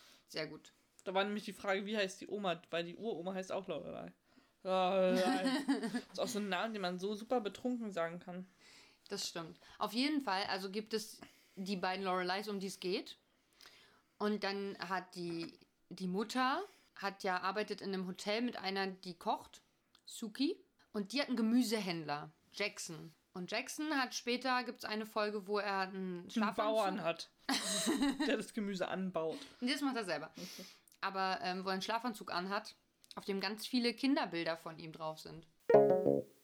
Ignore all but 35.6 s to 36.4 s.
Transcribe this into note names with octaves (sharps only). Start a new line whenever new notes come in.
A#4
C#3 G#3 G#4
F#3
C#2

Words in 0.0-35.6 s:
Sehr gut. Da war nämlich die Frage, wie heißt die Oma, weil die Uroma heißt auch Lorelei. Lorelei. das ist auch so ein Name, den man so super betrunken sagen kann. Das stimmt. Auf jeden Fall, also gibt es die beiden Loreleis, um die es geht. Und dann hat die, die Mutter, hat ja, arbeitet in einem Hotel mit einer, die kocht, Suki. Und die hat einen Gemüsehändler, Jackson. Und Jackson hat später, gibt es eine Folge, wo er einen Einen Schlafanzug... Bauern hat, der das Gemüse anbaut. Das macht er selber. Aber ähm, wo er einen Schlafanzug anhat, auf dem ganz viele Kinderbilder von ihm drauf sind.